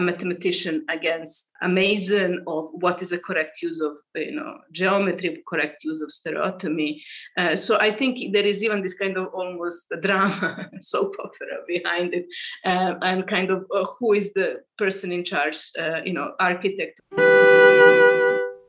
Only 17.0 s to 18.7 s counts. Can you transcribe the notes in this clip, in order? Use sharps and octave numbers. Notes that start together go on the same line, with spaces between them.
G4 B4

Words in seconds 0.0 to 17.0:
mathematician, against a mason of what is a correct use of you know geometry, correct use of stereotomy. Uh, so I think there is even this kind of almost drama, soap opera behind it, uh, and kind of uh, who is the person in charge, uh, you know, architect